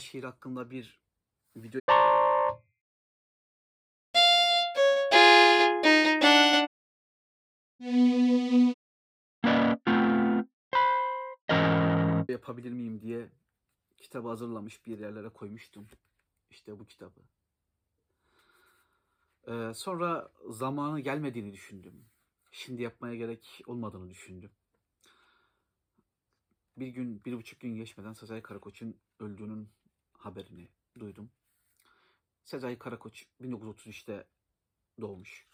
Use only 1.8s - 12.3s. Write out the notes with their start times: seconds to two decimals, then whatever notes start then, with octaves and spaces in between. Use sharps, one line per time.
1.88 C5 D5 A5 A#5 C6 C#6
4.15 F5
4.75 C#5
5.12 F4 G#4
5.83 D#4
6.21 D4 F#5
7.79 B3
9.44 A#3 C#4 B4 D5 D#5
9.87 A3 B3 C4 F4
10.73 C5 B5
11.49 G#2 E3 C#4 A#4 C5 D#5